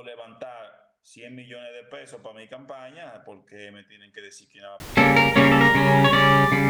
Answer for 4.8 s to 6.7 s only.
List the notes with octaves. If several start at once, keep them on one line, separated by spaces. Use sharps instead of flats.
C#3 G3 A#3 C#4 A4
A#4
C#3 G3 A#3 C#4 C#5
A#4
A4
A#4
C#3 G3 C#4
C#5
C#3 G3 C#4 D5
C#3 G3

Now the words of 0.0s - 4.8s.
levantar 100 millones de pesos para mi campaña, ¿por qué me tienen que decir que nada